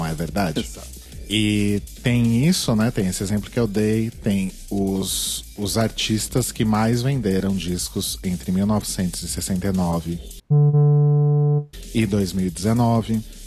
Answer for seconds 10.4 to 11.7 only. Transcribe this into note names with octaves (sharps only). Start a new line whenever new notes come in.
D3
D3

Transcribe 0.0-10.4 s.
é verdade? Exato. E tem isso, né? Tem esse exemplo que eu dei, tem os, os artistas que mais venderam discos entre 1969